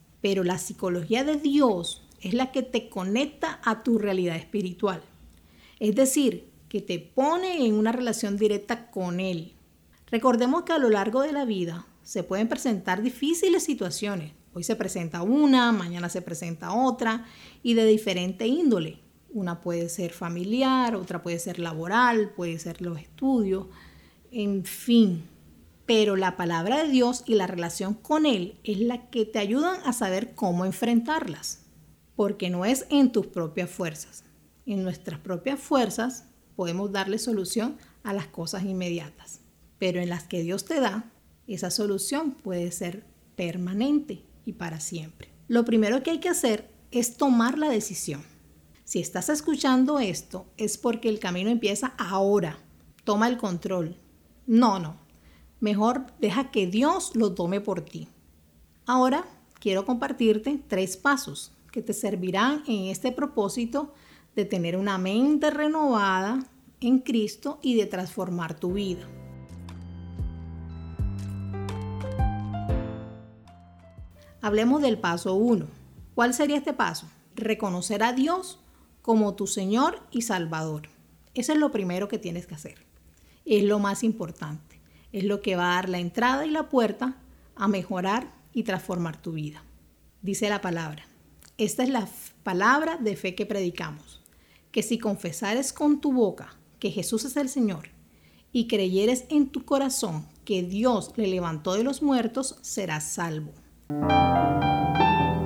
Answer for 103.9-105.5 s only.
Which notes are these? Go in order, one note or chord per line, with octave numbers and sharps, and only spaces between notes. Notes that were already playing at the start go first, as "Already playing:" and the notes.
Already playing: D3
F2
G5
F1
F5
D3
D2 G5
E1
G5
G3 A5
E1